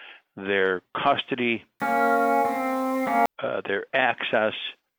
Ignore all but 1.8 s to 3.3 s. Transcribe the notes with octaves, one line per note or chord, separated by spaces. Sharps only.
A#3 C#4
C4
A#3 C#4